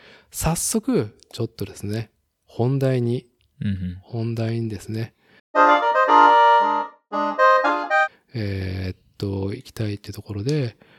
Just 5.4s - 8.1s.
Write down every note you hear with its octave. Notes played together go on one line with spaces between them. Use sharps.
D4 F4 G#4 C5 D#5
D5 F5
A#4 D5
C5 D#5
D4 F4 G#4 A#4 D5
G#3 D4 G#4
G#3 D4 G#4
C5 D#5
D4 F4 G#4 F5 G#5
D#5 G5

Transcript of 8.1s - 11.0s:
えーっと、行きたいってところで、